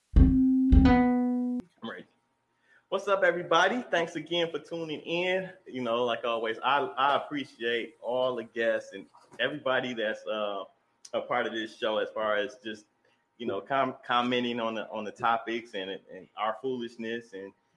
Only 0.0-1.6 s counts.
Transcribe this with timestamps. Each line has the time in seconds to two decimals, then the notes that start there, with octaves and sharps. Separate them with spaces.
0.16 C4
0.72 C4
0.85 B3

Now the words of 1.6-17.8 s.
I'm ready. What's up, everybody? Thanks again for tuning in. You know, like always, I, I appreciate all the guests and everybody that's uh, a part of this show as far as just you know com- commenting on the on the topics and and our foolishness and